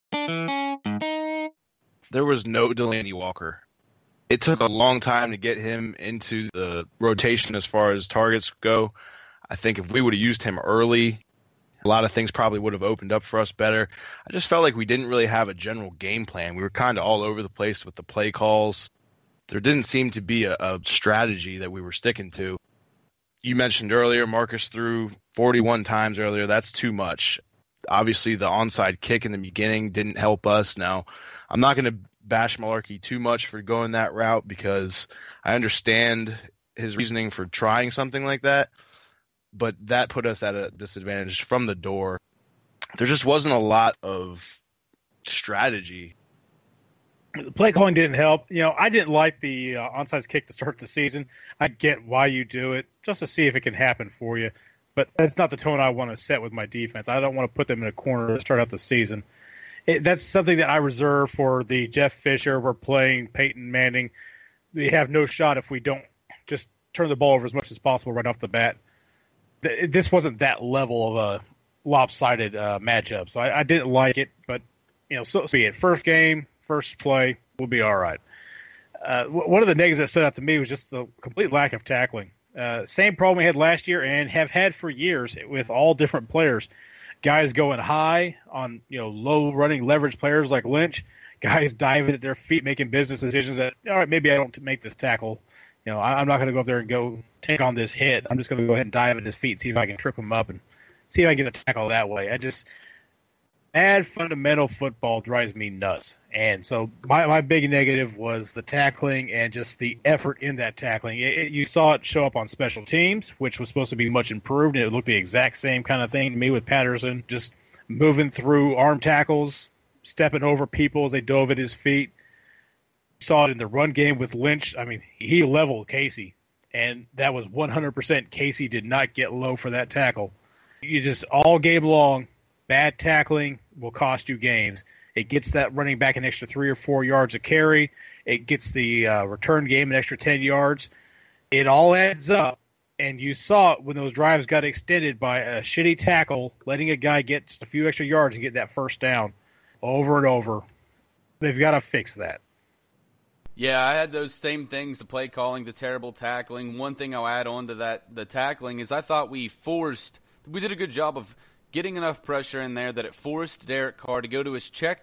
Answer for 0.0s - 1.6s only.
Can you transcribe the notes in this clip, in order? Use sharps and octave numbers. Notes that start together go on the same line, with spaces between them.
D4
E3
C#4
G#2
D#4